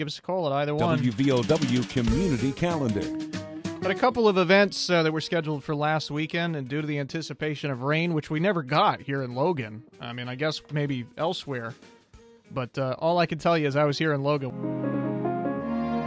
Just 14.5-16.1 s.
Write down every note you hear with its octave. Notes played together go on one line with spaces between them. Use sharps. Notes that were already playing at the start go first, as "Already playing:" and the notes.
Already playing: C3 F3 G#3
D#4
C#4
C#4
D#4
F4
C#4
D#2 D#3 A#3 F4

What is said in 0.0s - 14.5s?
Give us a call at either one. WVOW Community Calendar. But a couple of events uh, that were scheduled for last weekend, and due to the anticipation of rain, which we never got here in Logan, I mean, I guess maybe elsewhere, but uh, all I can tell you is I was here in Logan.